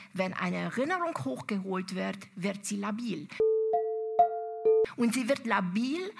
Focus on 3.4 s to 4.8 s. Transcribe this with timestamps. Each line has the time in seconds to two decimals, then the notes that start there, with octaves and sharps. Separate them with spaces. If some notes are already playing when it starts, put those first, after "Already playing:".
Already playing: A4
3.73 F5
4.19 F5
4.65 A4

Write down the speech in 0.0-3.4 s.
Wenn eine Erinnerung hochgeholt wird, wird sie labil.